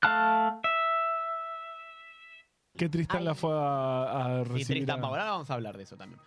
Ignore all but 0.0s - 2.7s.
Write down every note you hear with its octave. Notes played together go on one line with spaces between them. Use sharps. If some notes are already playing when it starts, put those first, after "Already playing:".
A3 F5 A5 F6 F#6
E5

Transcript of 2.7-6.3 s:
que Tristán Ay. la fue a, a Sí, recibir. Tristan a- Pau. Ahora vamos a hablar de eso también.